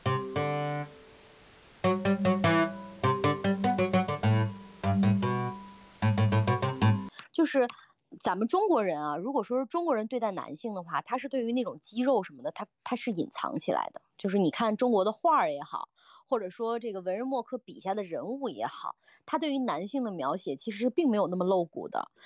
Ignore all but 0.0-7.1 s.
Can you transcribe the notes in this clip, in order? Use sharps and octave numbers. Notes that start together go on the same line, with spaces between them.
C3
D3
F#3
G3
F#3
E3
C3
D3
G3
B3
F#3
F#3
D3
A2
G2
A2
B2
A2
A2
A2
B2
C3
A2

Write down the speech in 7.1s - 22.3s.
就是。咱们中国人啊，如果说是中国人对待男性的话，他是对于那种肌肉什么的，他他是隐藏起来的。就是你看中国的画儿也好。或者说这个文人墨客笔下的人物也好，他对于男性的描写其实并没有那么露骨的，